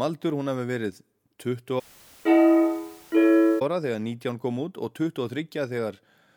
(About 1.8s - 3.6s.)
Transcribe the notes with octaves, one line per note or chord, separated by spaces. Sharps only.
E4 G#4 D#5 F#5 A5
E4 A4 C#5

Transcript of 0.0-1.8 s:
um aldur hún hefði verið 20